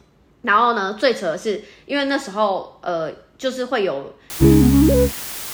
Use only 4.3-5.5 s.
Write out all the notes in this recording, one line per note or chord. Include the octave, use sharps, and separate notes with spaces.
C#2 C#3 G#3 E4
D#4
B3
C#4
D#4
C#5
B4